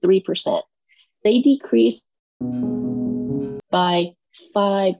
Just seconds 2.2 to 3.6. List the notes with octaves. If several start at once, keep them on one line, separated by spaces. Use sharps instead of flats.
B2
G#3
B2
G#3
C#3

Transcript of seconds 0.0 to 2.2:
3%. They decreased